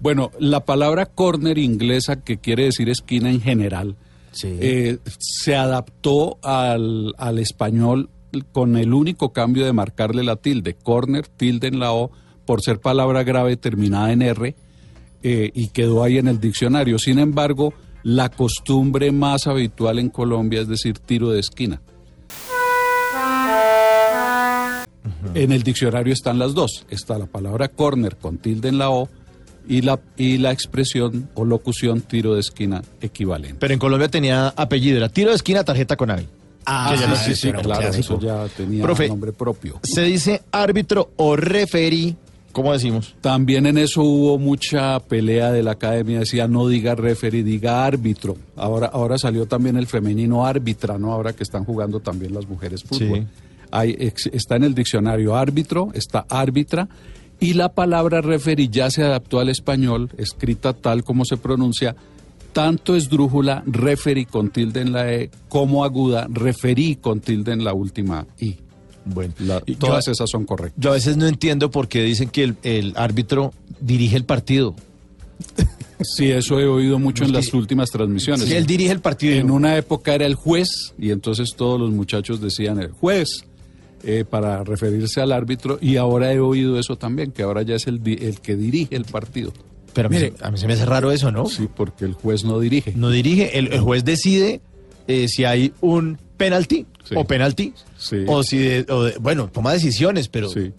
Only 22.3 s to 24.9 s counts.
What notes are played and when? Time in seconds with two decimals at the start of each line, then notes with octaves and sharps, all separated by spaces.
22.50 B4
23.14 C4
23.46 A3
24.10 B3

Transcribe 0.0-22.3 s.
Bueno, la palabra corner inglesa, que quiere decir esquina en general, Sí. eh, se adaptó al, al español con el único cambio de marcarle la tilde, corner, tilde en la O, por ser palabra grave terminada en R, eh, y quedó ahí en el diccionario. Sin embargo, la costumbre más habitual en Colombia es decir tiro de esquina.